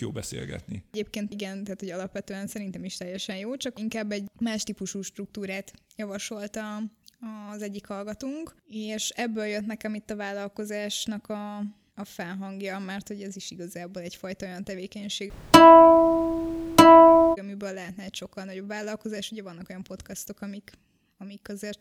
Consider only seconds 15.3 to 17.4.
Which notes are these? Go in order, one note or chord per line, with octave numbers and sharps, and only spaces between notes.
E4
E4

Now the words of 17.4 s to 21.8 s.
amiből lehetne egy sokkal nagyobb vállalkozás. Ugye vannak olyan podcastok, amik, amik azért